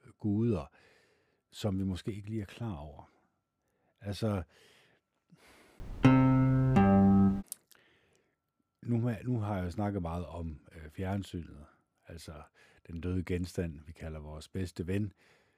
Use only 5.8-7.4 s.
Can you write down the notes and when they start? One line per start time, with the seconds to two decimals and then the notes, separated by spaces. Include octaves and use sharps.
6.05 C3
6.76 G2